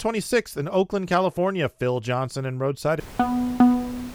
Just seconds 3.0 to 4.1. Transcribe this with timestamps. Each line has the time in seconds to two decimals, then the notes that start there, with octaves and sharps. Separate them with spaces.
3.19 B3
3.60 B3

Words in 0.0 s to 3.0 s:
26th in Oakland, California, Phil Johnson and Roadside